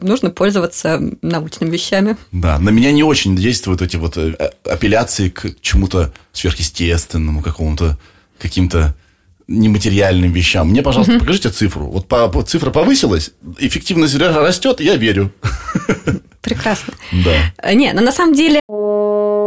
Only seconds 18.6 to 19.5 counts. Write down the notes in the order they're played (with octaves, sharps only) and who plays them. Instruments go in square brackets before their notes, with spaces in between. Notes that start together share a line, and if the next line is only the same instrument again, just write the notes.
[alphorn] G#3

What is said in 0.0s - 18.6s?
нужно пользоваться научными вещами. Да, на меня не очень действуют эти вот э, апелляции к чему-то сверхъестественному, какому-то каким-то нематериальным вещам. Мне, пожалуйста, угу. покажите цифру. Вот по, по, цифра повысилась, эффективность растет, я верю. Прекрасно. Да. Э, не, но на самом деле,